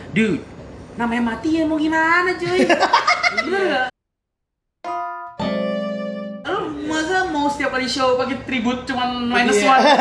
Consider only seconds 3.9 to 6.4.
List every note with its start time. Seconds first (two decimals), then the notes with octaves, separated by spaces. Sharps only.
4.84 F4 F5 B5 D#6
5.39 F#3 G#3 A3 C4 D5 D#5 A5